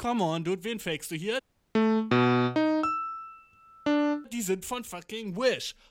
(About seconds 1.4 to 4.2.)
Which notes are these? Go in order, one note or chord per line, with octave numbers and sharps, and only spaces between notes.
A3
B2
D#4
E6
D4